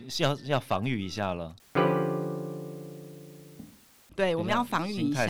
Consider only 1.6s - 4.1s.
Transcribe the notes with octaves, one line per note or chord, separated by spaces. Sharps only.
D3 F3 C#4 G4 B4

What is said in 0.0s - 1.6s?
要要防御一下了。